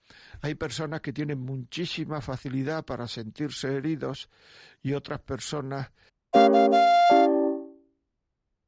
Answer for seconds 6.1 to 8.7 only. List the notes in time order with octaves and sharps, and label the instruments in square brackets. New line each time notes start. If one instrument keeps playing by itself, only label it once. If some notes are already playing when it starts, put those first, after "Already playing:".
[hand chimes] A3 C#4 G4 A#4 C#5 [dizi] F5
[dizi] F5
F5
[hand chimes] C#4 E4 G4 D5 A5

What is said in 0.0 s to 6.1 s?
Hay personas que tienen muchísima facilidad para sentirse heridos y otras personas